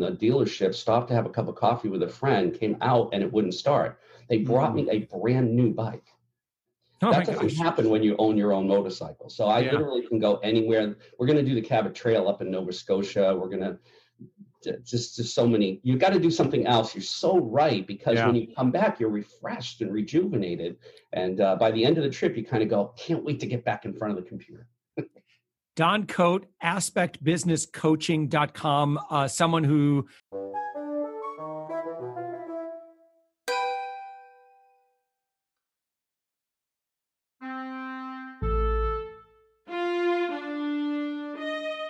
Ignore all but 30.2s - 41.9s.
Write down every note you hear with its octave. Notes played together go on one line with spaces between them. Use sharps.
G2
G#5
D4
A4
C#6
D#3
E4
E3
B2
F4
E4
E4
B4 G5 D#7
C4
A1 A4
F4
D4
D#5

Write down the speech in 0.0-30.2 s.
the dealership, stopped to have a cup of coffee with a friend, came out and it wouldn't start. They brought mm. me a brand new bike. Oh that doesn't gosh. happen when you own your own motorcycle. So I yeah. literally can go anywhere. We're going to do the Cabot Trail up in Nova Scotia. We're going to just just so many. You've got to do something else. You're so right because yeah. when you come back, you're refreshed and rejuvenated. And uh, by the end of the trip, you kind of go, can't wait to get back in front of the computer. Don Cote, aspectbusinesscoaching.com. Uh, someone who